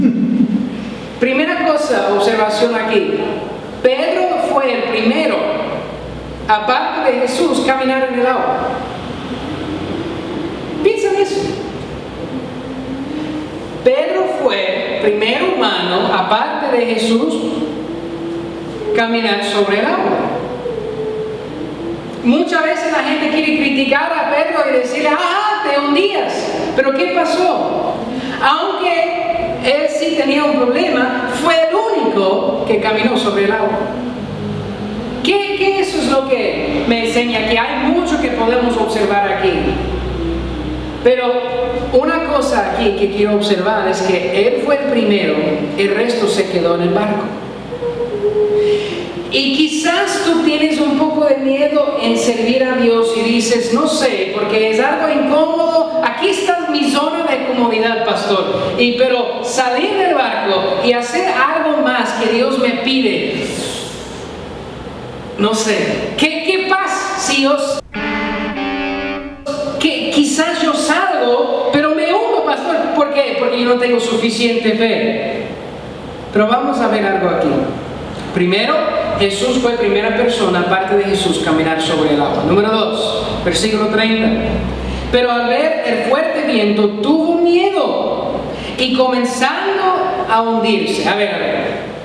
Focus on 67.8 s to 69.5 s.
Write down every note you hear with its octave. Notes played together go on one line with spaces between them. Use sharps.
G#3 A3 D4
C#4 D4 G4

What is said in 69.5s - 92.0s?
que quizás yo salgo, pero me hundo, pastor? ¿Por qué? Porque yo no tengo suficiente fe. Pero vamos a ver algo aquí. Primero, Jesús fue primera persona, aparte de Jesús, caminar sobre el agua. Número 2, versículo 30. Pero al ver el fuerte viento tuvo miedo y comenzando a hundirse. A ver, a ver,